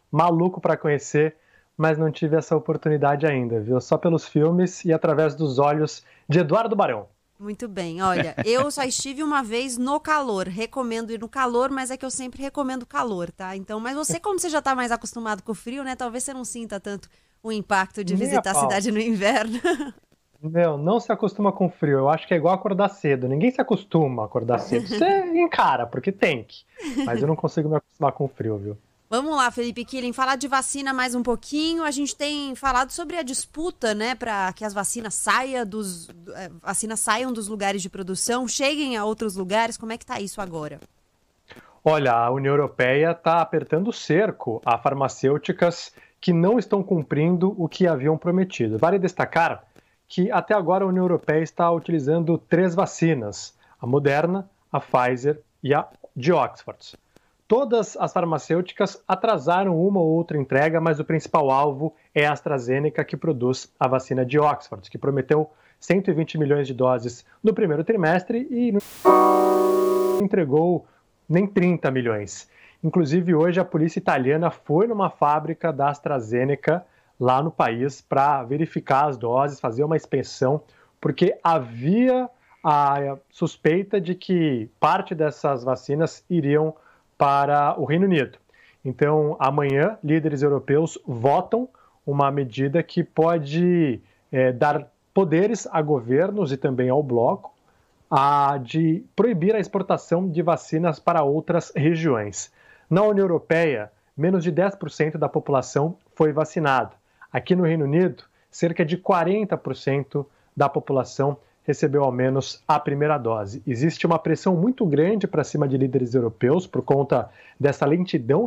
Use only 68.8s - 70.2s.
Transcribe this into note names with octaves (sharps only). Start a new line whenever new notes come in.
G3 B3 D#4 F#4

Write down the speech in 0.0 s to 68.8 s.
maluco para conhecer, mas não tive essa oportunidade ainda, viu? Só pelos filmes e através dos olhos de Eduardo Barão. Muito bem. Olha, eu só estive uma vez no calor. Recomendo ir no calor, mas é que eu sempre recomendo calor, tá? Então, mas você, como você já está mais acostumado com o frio, né? Talvez você não sinta tanto o impacto de visitar a cidade no inverno. Não, não se acostuma com frio. Eu acho que é igual acordar cedo. Ninguém se acostuma a acordar cedo. Você encara, porque tem que. Mas eu não consigo me acostumar com frio, viu? Vamos lá, Felipe Killing, falar de vacina mais um pouquinho. A gente tem falado sobre a disputa, né, para que as vacinas saiam dos é, vacinas saiam dos lugares de produção, cheguem a outros lugares. Como é que está isso agora? Olha, a União Europeia está apertando o cerco a farmacêuticas que não estão cumprindo o que haviam prometido. Vale destacar que até agora a União Europeia está utilizando três vacinas: a Moderna, a Pfizer e a de Oxford. Todas as farmacêuticas atrasaram uma ou outra entrega, mas o principal alvo é a AstraZeneca, que produz a vacina de Oxford, que prometeu 120 milhões de doses no primeiro trimestre e não